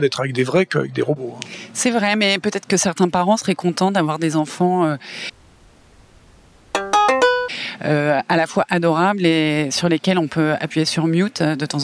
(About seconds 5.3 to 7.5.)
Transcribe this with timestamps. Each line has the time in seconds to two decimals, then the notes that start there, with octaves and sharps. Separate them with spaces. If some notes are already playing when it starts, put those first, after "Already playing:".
6.75 G3
6.93 G#4
7.08 C4
7.22 B4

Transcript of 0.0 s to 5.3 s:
d'être avec des vrais qu'avec des robots. Hein. C'est vrai, mais peut-être que certains parents seraient contents d'avoir des enfants euh,